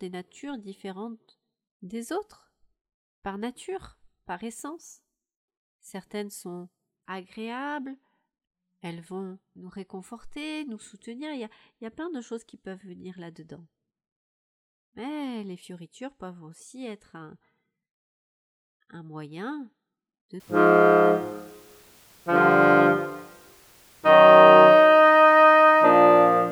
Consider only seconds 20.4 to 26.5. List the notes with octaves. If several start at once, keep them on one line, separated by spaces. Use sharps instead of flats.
G#2 F3
G2 D3 F3
F#2 D#3 F#3 D#4
A#2 F3 D4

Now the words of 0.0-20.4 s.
des natures différentes des autres, par nature, par essence. Certaines sont agréables, elles vont nous réconforter, nous soutenir, il y a, il y a plein de choses qui peuvent venir là-dedans. Mais les fioritures peuvent aussi être un, moyen de